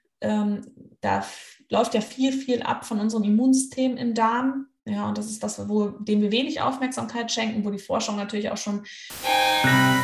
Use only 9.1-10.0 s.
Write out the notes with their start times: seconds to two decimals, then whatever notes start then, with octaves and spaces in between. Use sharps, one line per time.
9.22 D#4 C5 G5 G#5
9.64 C3 G3 B5 F#6 A#6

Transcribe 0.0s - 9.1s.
ähm, da läuft ja viel, viel ab von unserem Immunsystem im Darm. Ja, und das ist das, wo, dem wir wenig Aufmerksamkeit schenken, wo die Forschung natürlich auch schon,